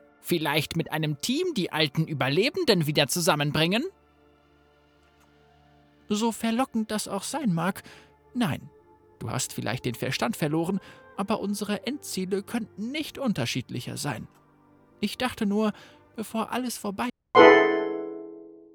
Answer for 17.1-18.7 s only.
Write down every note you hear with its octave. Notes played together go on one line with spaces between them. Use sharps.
E4 G#4 A4 B4 F#5 C6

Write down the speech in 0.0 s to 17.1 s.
Vielleicht mit einem Team die alten Überlebenden wieder zusammenbringen? So verlockend das auch sein mag, nein. Du hast vielleicht den Verstand verloren, aber unsere Endziele könnten nicht unterschiedlicher sein. Ich dachte nur, bevor alles vorbei